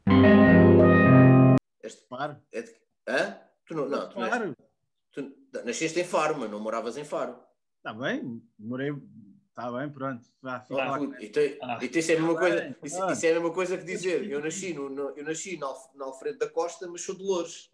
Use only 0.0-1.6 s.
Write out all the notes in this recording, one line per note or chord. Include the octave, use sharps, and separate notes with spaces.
G2 G3 C4 C6
G#3 D#5
G2 F3 G#3
D#5
C3